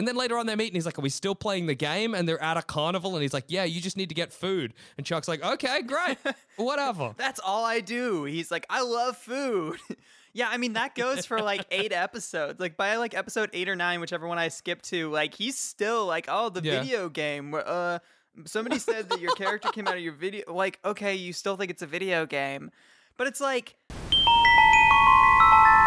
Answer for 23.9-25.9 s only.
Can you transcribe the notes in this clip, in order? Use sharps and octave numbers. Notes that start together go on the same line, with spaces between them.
G7
A#5
B6
A5
D#7
C#6
C6
B6
E6
A5
A6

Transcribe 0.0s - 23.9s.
And then later on, they meet and he's like, Are we still playing the game? And they're at a carnival. And he's like, Yeah, you just need to get food. And Chuck's like, Okay, great. Whatever. That's all I do. He's like, I love food. yeah, I mean that goes for like eight episodes. Like by like episode eight or nine, whichever one I skip to, like he's still like, oh, the Yeah. video game. where, Uh, somebody said that your character came out of your video. Like, okay, you still think it's a video game, but it's like.